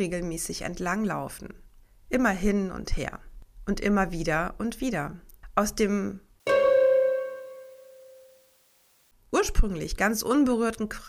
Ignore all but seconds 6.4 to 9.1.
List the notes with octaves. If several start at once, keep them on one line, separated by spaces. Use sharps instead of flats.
C5 C#5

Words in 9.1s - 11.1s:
ursprünglich ganz unberührten